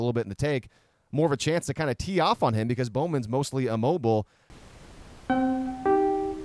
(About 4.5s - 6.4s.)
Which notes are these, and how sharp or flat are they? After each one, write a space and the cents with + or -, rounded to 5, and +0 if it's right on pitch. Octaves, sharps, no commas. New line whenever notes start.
C4 +0 G5 -40
D#4 +5 G4 -5